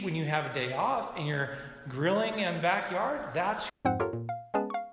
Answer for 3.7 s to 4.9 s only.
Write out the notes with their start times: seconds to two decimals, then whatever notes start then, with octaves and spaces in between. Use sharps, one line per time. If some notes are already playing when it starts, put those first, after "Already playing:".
3.85 F2 G#2 F3 C4 C5 F#5
4.00 F4 G4 A4 A#4 C#5
4.13 A#2
4.29 F5
4.54 G#3 B3 C#4 G#4 B4 A5
4.70 F5 C#6